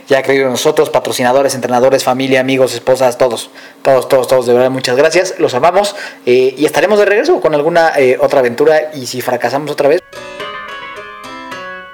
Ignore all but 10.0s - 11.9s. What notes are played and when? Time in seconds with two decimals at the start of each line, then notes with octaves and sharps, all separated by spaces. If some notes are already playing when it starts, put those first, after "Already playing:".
Already playing: B4 C#5
10.13 F#3 B3 D4
10.40 G#3 C5 D5
10.54 C5 D5
10.68 C4 E4 B4 C#5
10.82 B4 C#5
10.96 G#3 C5 D5
11.24 C4 E4
11.51 F#3 B4 C#5